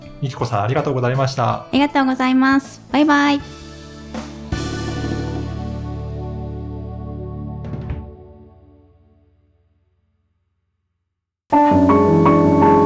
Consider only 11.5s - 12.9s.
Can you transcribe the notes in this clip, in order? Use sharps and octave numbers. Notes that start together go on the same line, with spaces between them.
D4 A5
F#2
G#3 C#6
E3
D4 C#6
F#2
G#3 A5